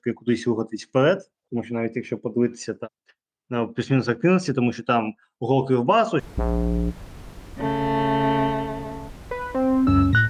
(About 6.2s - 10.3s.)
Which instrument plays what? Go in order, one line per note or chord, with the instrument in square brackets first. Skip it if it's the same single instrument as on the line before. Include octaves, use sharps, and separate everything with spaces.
[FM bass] A#1
[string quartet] C#3 A3
[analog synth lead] B4
C4
[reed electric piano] C#2 F#2 C#4 [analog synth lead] E6
[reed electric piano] A2 F#6 [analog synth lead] A#6